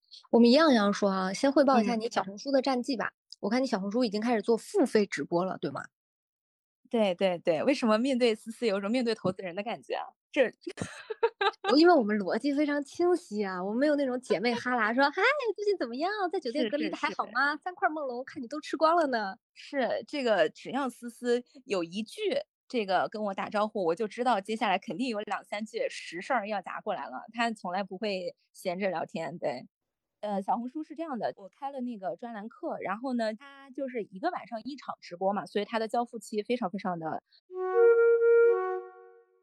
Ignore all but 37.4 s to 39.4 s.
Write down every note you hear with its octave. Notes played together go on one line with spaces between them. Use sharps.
F#4
A#4
A#4
A#4
F#4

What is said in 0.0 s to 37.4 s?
我们一样一样说啊，先汇报一下你小红书的战绩吧。我看你小红书已经开始做付费直播了，对吗？对对对，为什么面对思思有种面对投资人的感觉啊？这，因为我们逻辑非常清晰啊，我们没有那种姐妹哈拉说，嗨，最近怎么样？在酒店隔离的还好吗？三块梦龙看你都吃光了呢。是这个，只要思思有一句这个跟我打招呼，我就知道接下来肯定有两三句实事儿要砸过来了。他从来不会闲着聊天，对。呃，小红书是这样的，我开了那个专栏课，然后呢，它就是一个晚上一场直播嘛，所以它的交付期非常非常的